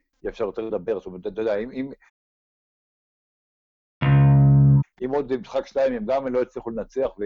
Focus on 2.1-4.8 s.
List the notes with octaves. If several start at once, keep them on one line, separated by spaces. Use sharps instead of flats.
C#2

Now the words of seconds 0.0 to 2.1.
אפשר יותר לדבר. זאת אומרת, אתה יודע, אם, אם,